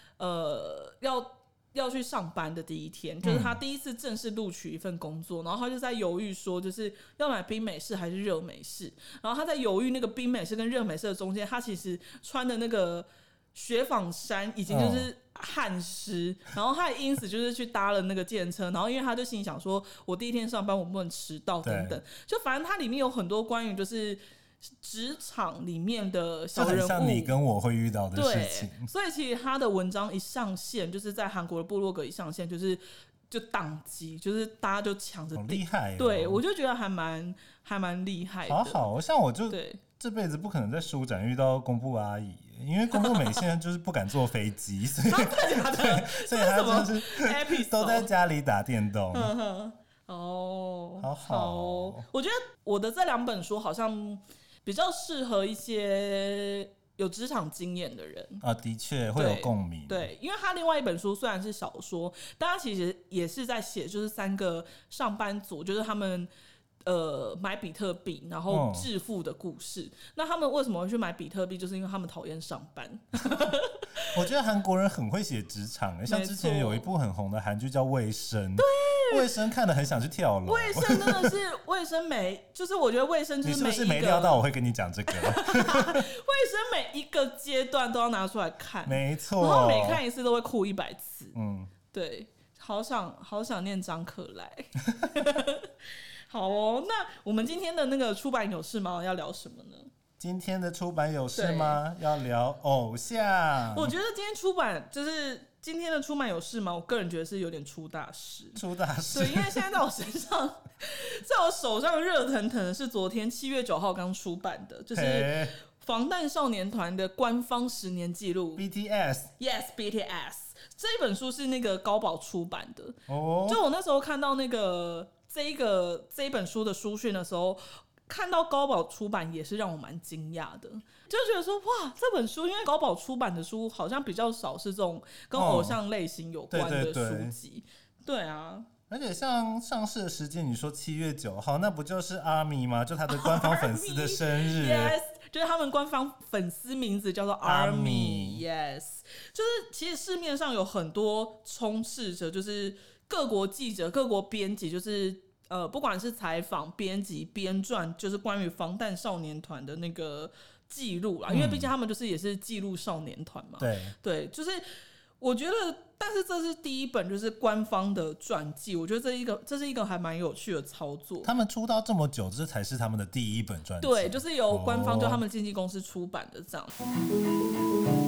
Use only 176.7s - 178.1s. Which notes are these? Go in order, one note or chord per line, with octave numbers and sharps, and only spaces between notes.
B3
E3
G#3
E4
A3
E4
G#3
D3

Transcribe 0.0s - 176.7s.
呃要。要去上班的第一天，就是他第一次正式录取一份工作，然后他就在犹豫说，就是要买冰美式还是热美式。然后他在犹豫那个冰美式跟热美式的中间，他其实穿的那个雪纺衫已经就是汗湿，然后他也因此就是去搭了那个电车，然后因为他就心里想说，我第一天上班我不能迟到等等，就反正它里面有很多关于就是职场里面的小人物，像你跟我会遇到的事情。，所以其实他的文章一上线，就是在韩国的部落格一上线，就是就宕机，就是大家就抢着。厉害、哦！对，我就觉得还蛮还蛮厉害的。好好，像我就对，这辈子不可能在书展遇到公布阿姨，因为公布美现在就是不敢坐飞机， 所以假的， 所以他就是都在家里打电动。哦，好好哦我觉得我的这两本书好像比较适合一些有职场经验的人。啊，的确会有共鸣。，对，因为他另外一本书虽然是小说，但他其实也是在写，就是三个上班族，就是他们呃买比特币然后嗯致富的故事。那他们为什么会去买比特币？就是因为他们讨厌上班。我觉得韩国人很会写职场、欸，像之前有一部很红的韩剧叫《卫生》，对，卫生看的很想去跳楼。卫生真的是卫生每，就是我觉得卫生就是不是没料到我会跟你讲这个？卫生每一个阶段都要拿出来看，没错，然后每看一次都会哭一百次。嗯，对，好想好想念张可来。好哦，那我们今天的那个出版有事吗？要聊什么呢？今天的出版有事吗？要聊偶像，我觉得今天出版就是今天的出版有事吗？我个人觉得是有点出大事。出大事对，因为现在在我身上，在我手上热腾腾的是昨天七月九号刚出版的，就是防弹少年团的官方十年记录。BTS Yes, BTS 这一本书是那个高宝出版的。哦，就我那时候看到那个这一个这一本书的书讯的时候，看到高宝出版也是让我蛮惊讶的，就觉得说哇，这本书因为高宝出版的书好像比较少是这种跟偶像类型有关的对对对书籍。对啊，而且像上市的时间，你说七月九号，那不就是阿米吗？就他的官方粉丝的生日。Yes，就是他们官方粉丝名字叫做 Army Army。Yes，就是其实市面上有很多充斥着，就是各国记者、各国编辑，就是呃，不管是采访、编辑、编撰，就是关于防弹少年团的那个记录啦。因为毕竟他们就是也是记录少年团嘛。对，对，就是我觉得，但是这是第一本就是官方的传记，我觉得这一个这是一个还蛮有趣的操作。他们出道这么久，这才是他们的第一本传记。对，就是由官方哦就他们经纪公司出版的这样。